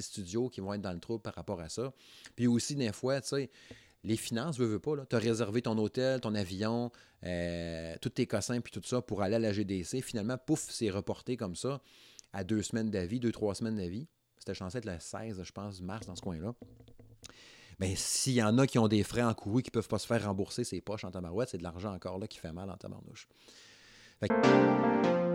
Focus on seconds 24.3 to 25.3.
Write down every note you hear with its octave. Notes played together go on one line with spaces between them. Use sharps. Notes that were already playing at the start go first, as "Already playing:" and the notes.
Already playing: A3 A#3 C4
C3 G3 A#3 D4 G4
A#3
F3 C4